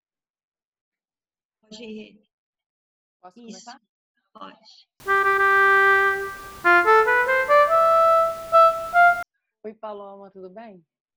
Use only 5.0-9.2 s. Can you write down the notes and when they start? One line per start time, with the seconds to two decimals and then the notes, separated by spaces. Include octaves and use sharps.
5.08 G4
5.24 G4
5.39 G4
6.65 F4
6.87 A4
7.07 B4
7.28 C5
7.49 D5
7.69 E5
8.54 E5
8.95 F5